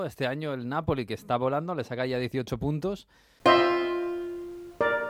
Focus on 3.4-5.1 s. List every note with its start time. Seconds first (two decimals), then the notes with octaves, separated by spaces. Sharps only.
3.46 F4 C5 D#5 E5
4.81 A#4 D5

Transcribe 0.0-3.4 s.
Este año el Napoli, que está volando, le saca ya 18 puntos.